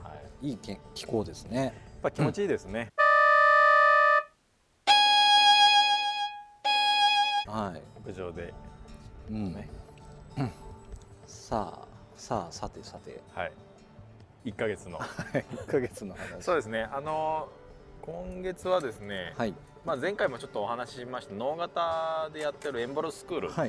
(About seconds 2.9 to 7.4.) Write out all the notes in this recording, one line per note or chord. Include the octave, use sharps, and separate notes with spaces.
D5 D#5
G#5
G#5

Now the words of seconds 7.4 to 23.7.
はい屋上で。うん、ねうんさあさあさてさてはい。1ヶ月の。1ヶ月の話そうですね。あの今月はですね、はいまあ前回もちょっとお話ししました能型でやってるエンボルスクールはい。